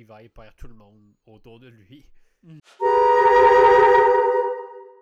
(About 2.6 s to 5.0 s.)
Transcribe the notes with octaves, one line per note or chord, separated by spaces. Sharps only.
G4 G#4 B4 A#5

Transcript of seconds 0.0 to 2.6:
Levi perd tout le monde autour de lui.